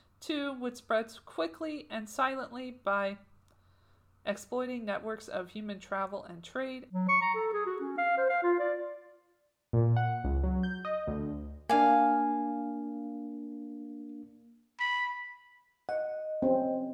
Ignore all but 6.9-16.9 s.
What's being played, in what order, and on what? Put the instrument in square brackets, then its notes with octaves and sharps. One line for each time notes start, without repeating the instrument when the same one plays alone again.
[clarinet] F#3
C#6
A#5
A4
G#4
F#4
C#4
F5
C5
F5
F4
D5
[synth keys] A#2
F#5
C#2
F#3
G6
D#5
D2
[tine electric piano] A#3 D4 [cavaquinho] F5 G#5
[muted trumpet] B5
[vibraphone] D#5 [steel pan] F#5
[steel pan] C4 C#4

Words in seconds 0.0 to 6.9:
Two would spread quickly and silently by exploiting networks of human travel and trade.